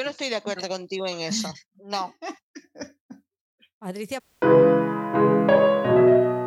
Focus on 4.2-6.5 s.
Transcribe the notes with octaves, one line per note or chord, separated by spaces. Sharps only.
C#3 E3 G#3 B4
C#3 E3 G#3
C#5
B2 F#3 D#5
E5
D#5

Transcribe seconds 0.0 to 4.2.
no estoy de acuerdo contigo en eso. No. Patricia